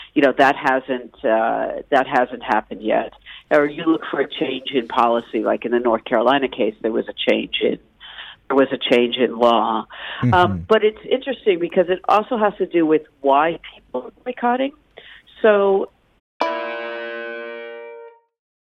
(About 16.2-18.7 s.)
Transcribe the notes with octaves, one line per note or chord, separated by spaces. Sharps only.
E4 A#4 D5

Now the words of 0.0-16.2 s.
you know that hasn't uh, that hasn't happened yet. Or you look for a change in policy, like in the North Carolina case, there was a change in there was a change in law. Mm-hmm. Um, but it's interesting because it also has to do with why people are boycotting. So